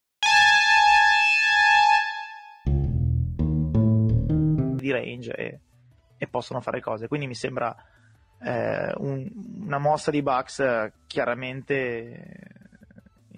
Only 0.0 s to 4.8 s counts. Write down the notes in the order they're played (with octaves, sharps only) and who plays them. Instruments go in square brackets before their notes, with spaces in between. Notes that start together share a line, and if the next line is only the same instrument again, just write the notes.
[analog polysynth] G#5 A5
[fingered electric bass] C#2
E1
D#2
A2
D#1
D#3
C3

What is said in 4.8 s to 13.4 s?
di range e, e possono fare cose. Quindi mi sembra eh, un- una mossa di Bucks eh, chiaramente